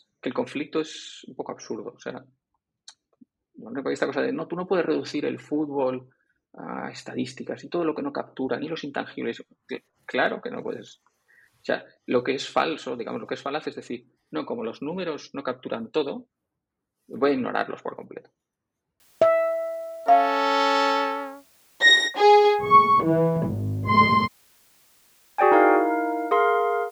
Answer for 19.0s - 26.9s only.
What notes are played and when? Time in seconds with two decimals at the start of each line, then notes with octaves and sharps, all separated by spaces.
19.22 E5
20.08 C#4 A4 F5
21.83 A#6
22.18 G#4
22.64 C#6
23.05 E3
23.46 G#1
23.87 C6
25.38 F#4 G#4 D5 G5 G#5
25.51 D#4 E4 A#4 F5
26.31 G#4 A#4 F5 C6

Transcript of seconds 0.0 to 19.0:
que el conflicto es un poco absurdo. O sea, no esta cosa de, no, tú no puedes reducir el fútbol a estadísticas y todo lo que no captura, ni los intangibles. Claro que no puedes. O sea, lo que es falso, digamos, lo que es falaz es decir, no, como los números no capturan todo, voy a ignorarlos por completo.